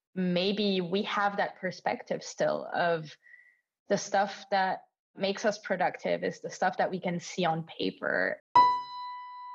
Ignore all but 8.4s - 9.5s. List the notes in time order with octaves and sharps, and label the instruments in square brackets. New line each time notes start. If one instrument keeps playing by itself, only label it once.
[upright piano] B5